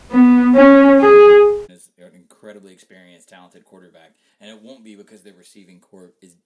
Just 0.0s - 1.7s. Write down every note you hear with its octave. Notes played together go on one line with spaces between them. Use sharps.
B3
C#4
G#4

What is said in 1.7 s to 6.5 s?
is an incredibly experienced, talented quarterback, and it won't be because their receiving corps is